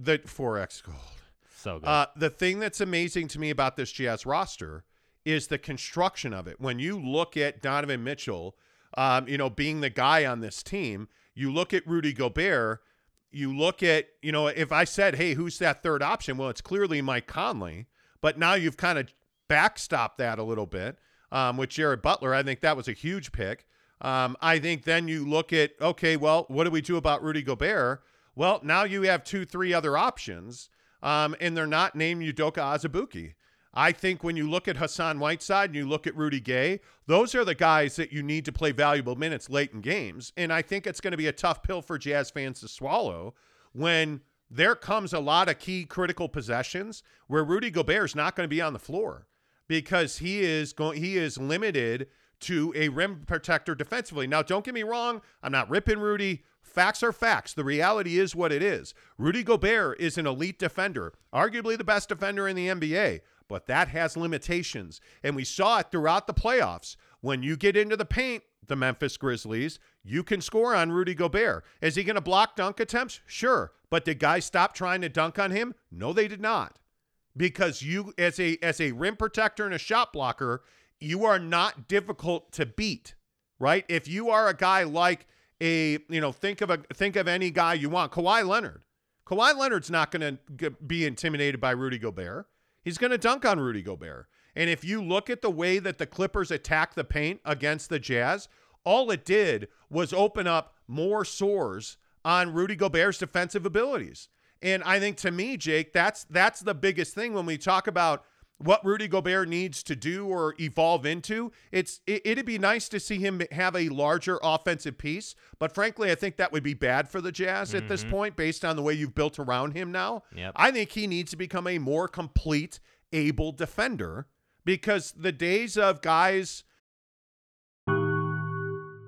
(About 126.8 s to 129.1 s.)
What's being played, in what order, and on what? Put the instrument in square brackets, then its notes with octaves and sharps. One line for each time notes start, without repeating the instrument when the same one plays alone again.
[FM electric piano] A2 D#3 G4 C#6 F#6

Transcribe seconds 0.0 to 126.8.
The 4x gold. So good. Uh, the thing that's amazing to me about this Jazz roster is the construction of it. When you look at Donovan Mitchell, um, you know, being the guy on this team, you look at Rudy Gobert, you look at, you know, if I said, hey, who's that third option? Well, it's clearly Mike Conley, but now you've kind of backstopped that a little bit um, with Jared Butler. I think that was a huge pick. Um, I think then you look at, okay, well, what do we do about Rudy Gobert? Well, now you have two, three other options, um, and they're not named Udoka Azubuike. I think when you look at Hassan Whiteside and you look at Rudy Gay, those are the guys that you need to play valuable minutes late in games. And I think it's going to be a tough pill for Jazz fans to swallow when there comes a lot of key critical possessions where Rudy Gobert is not going to be on the floor because he is going he is limited to a rim protector defensively. Now, don't get me wrong, I'm not ripping Rudy. Facts are facts. The reality is what it is. Rudy Gobert is an elite defender, arguably the best defender in the NBA, but that has limitations. And we saw it throughout the playoffs. When you get into the paint, the Memphis Grizzlies, you can score on Rudy Gobert. Is he going to block dunk attempts? Sure. But did guys stop trying to dunk on him? No, they did not. Because you as a as a rim protector and a shot blocker, you are not difficult to beat, right? If you are a guy like a, you know, think of a think of any guy you want, Kawhi Leonard. Kawhi Leonard's not going to be intimidated by Rudy Gobert. He's going to dunk on Rudy Gobert. And if you look at the way that the Clippers attack the paint against the Jazz, all it did was open up more sores on Rudy Gobert's defensive abilities. And I think to me, Jake, that's that's the biggest thing when we talk about what Rudy Gobert needs to do or evolve into. It's it, it'd be nice to see him have a larger offensive piece, but frankly, I think that would be bad for the Jazz at this point based on the way you've built around him now. Yep. I think he needs to become a more complete, able defender because the days of guys,